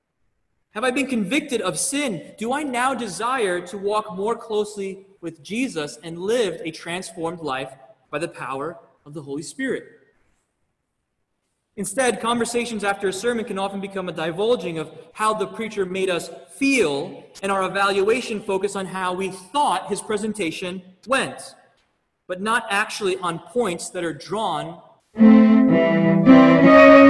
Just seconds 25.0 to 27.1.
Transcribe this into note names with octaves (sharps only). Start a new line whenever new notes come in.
A3 C4
E3 G3
E3 C4 D5
C#4 C#5 D#5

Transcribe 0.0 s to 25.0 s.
Have I been convicted of sin? Do I now desire to walk more closely with Jesus and live a transformed life by the power of the Holy Spirit? Instead, conversations after a sermon can often become a divulging of how the preacher made us feel, and our evaluation focus on how we thought his presentation went, but not actually on points that are drawn